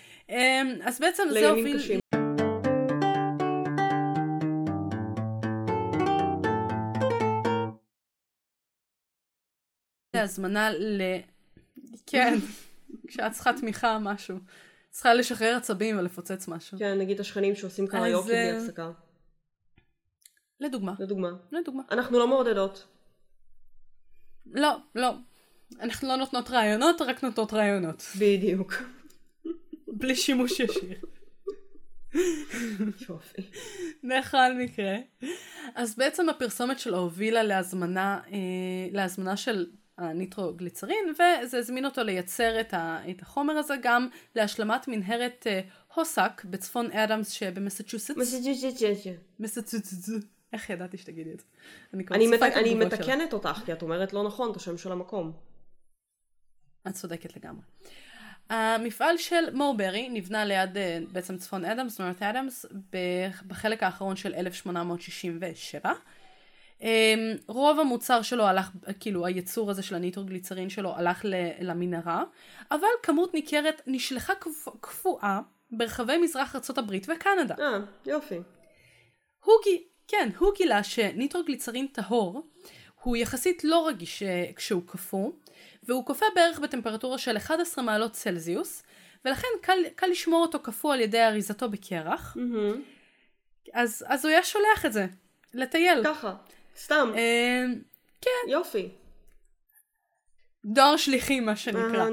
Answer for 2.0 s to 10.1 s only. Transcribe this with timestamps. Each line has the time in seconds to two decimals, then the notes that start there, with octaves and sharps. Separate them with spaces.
2.13 D3 A3
2.38 G2 A3
2.64 D3 C4
2.89 D3
3.02 G4
3.14 D3
3.40 D3 F#4
3.65 D3
3.78 G4
3.90 D3
4.15 D#3
4.41 D#3
4.67 G2
4.91 A2
5.17 A2
5.43 A2
5.68 F#2 A4
5.93 D#3
6.00 F#4
6.06 G4
6.19 F#2
6.44 A2 A4
6.69 A2
6.95 A2
7.01 C5
7.10 A#4
7.20 A2 A4
7.45 A2 A#4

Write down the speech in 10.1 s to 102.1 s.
להזמנה ל... כן, כשאת צריכה תמיכה משהו. צריכה לשחרר עצבים ולפוצץ משהו. כן, נגיד השכנים שעושים קריוקי אה, בלי הפסקה. לדוגמה, לדוגמה. לדוגמה. אנחנו לא מעודדות. לא, לא. אנחנו לא נותנות רעיונות, רק נותנות רעיונות. בדיוק. בלי שימוש ישיר. יופי. בכל מקרה. אז בעצם הפרסומת שלו הובילה להזמנה, אה, להזמנה של הניטרוגליצרין, וזה הזמין אותו לייצר את, ה, את החומר הזה גם להשלמת מנהרת אה, הוסק בצפון אדמס שבמסצ'וסטס. מסצ'וסטס. איך ידעתי שתגידי את זה? אני אני מת- אני התגובות שלה. מתקנת אותך, כי את אומרת לא נכון את השם של המקום. את צודקת לגמרי. המפעל של מורברי נבנה ליד אה, בעצם צפון אדמס, נורת אדמס, בחלק האחרון של 1867. אמ, רוב המוצר שלו הלך, כאילו הייצור הזה של הניטרוגליצרין שלו הלך למנהרה, אבל כמות ניכרת נשלחה קפ- קפואה ברחבי מזרח הברית וקנדה. אה, יופי. הוא, כן, הוא גילה שניטרוגליצרין טהור הוא יחסית לא רגיש אה, כשהוא קפוא, והוא קופא בערך בטמפרטורה של 11 מעלות צלזיוס, ולכן קל, קל לשמור אותו קפוא על ידי אריזתו בקרח, מהמם. אז, אז הוא היה שולח את זה, לטייל. ככה. סתם. אה, יופי. דואר שליחים מה שנקרא.